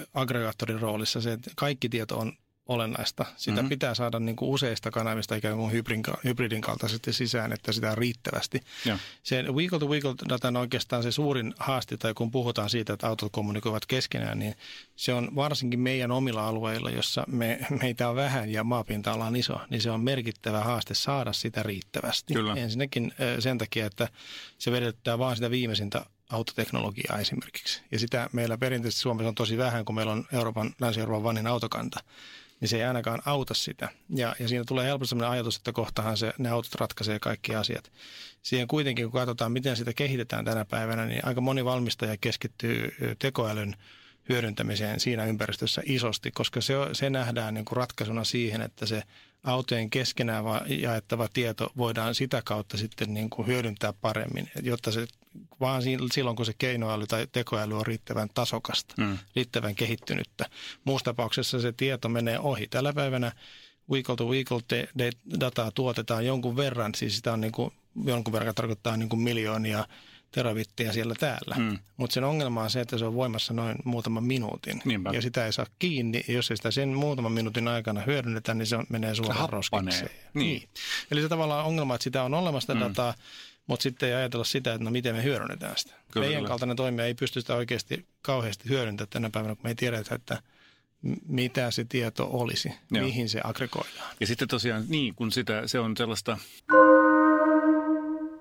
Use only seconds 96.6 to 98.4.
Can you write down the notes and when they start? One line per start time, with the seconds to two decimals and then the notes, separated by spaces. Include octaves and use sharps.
96.70 D#4 C5 C6 F#6